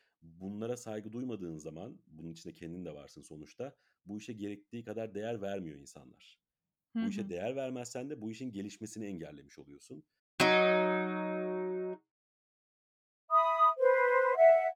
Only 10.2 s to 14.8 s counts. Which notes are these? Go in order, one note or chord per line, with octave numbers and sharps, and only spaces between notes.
F#3 D#4
E5 B5 D#6
B4 C5
E5 F#5